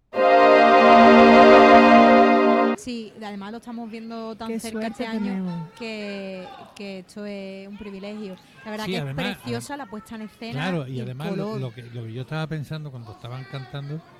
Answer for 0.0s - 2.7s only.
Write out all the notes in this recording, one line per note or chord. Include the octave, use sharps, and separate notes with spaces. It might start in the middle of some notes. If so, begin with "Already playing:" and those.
A#3 D4 G4 C5 D#5 F5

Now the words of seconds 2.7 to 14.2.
Sí, además lo estamos viendo tan Qué cerca este año que, que esto es un privilegio. La verdad Sí, que además- es preciosa la puesta en escena. Claro, y además lo que, lo que yo estaba pensando cuando estaban cantando